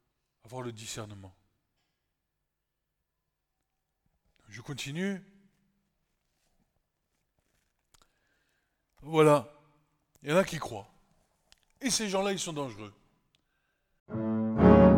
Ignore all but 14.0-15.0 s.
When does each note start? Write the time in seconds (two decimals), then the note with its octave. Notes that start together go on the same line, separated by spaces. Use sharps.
14.11 A2
14.56 D#2 A2 C#3 F#3 G#3 C#4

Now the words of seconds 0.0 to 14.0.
avoir le discernement. Je continue. Voilà. Il y en a qui croient. Et ces gens-là, ils sont dangereux.